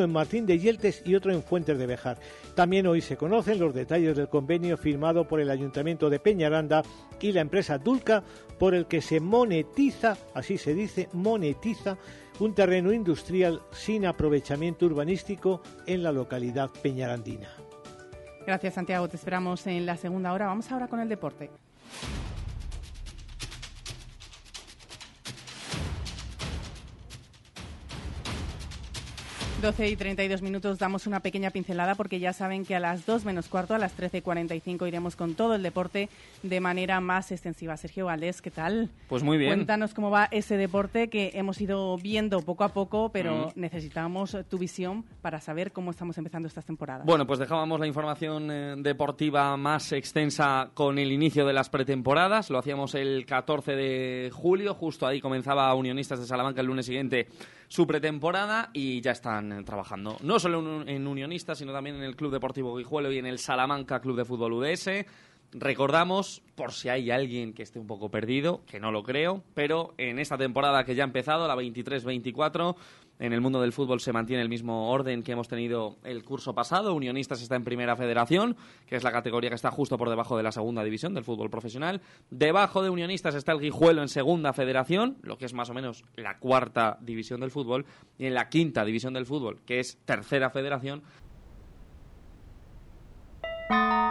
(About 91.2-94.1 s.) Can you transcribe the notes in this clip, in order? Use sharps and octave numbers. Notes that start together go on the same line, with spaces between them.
E5
A3 F#5 C6 D#6 A6
A#5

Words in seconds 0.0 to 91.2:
en Martín de Yeltes y otro en Fuentes de Bejar. También hoy se conocen los detalles del convenio firmado por el Ayuntamiento de Peñaranda y la empresa Dulca por el que se monetiza, así se dice, monetiza un terreno industrial sin aprovechamiento urbanístico en la localidad peñarandina. Gracias Santiago, te esperamos en la segunda hora. Vamos ahora con el deporte. 12 y 32 minutos damos una pequeña pincelada porque ya saben que a las 2 menos cuarto, a las 13.45 iremos con todo el deporte de manera más extensiva. Sergio Valdés, ¿qué tal? Pues muy bien. Cuéntanos cómo va ese deporte que hemos ido viendo poco a poco, pero mm. necesitamos tu visión para saber cómo estamos empezando esta temporada. Bueno, pues dejábamos la información eh, deportiva más extensa con el inicio de las pretemporadas. Lo hacíamos el 14 de julio, justo ahí comenzaba Unionistas de Salamanca el lunes siguiente su pretemporada y ya están trabajando no solo en Unionistas, sino también en el Club Deportivo Guijuelo y en el Salamanca Club de Fútbol UDS. Recordamos, por si hay alguien que esté un poco perdido, que no lo creo, pero en esta temporada que ya ha empezado, la 23-24, en el mundo del fútbol se mantiene el mismo orden que hemos tenido el curso pasado. Unionistas está en primera federación, que es la categoría que está justo por debajo de la segunda división del fútbol profesional. Debajo de Unionistas está el Guijuelo en segunda federación, lo que es más o menos la cuarta división del fútbol. Y en la quinta división del fútbol, que es tercera federación,